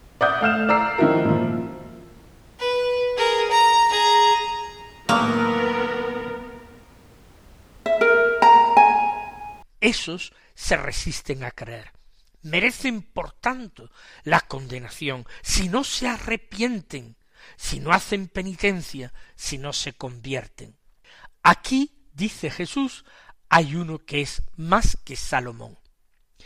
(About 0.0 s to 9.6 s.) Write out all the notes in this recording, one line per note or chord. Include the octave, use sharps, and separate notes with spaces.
D5 E5 F#5 D#6 G6
A3 F5 F6 E7
D5 A#5 E6 C7
D#3 F3 D#4 E4 F#4 A#4
A#2 F3
B4
G#4 A#4
A#5
G#4 A#5
A2 D#3 F#3 A#3 B3 A#4
E5
A#4
A#5
G#5